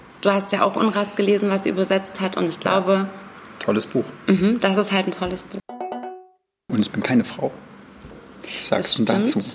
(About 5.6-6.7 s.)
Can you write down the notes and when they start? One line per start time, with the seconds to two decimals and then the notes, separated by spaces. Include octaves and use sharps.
5.69 B3
5.80 F#4
5.92 B3
6.03 F#4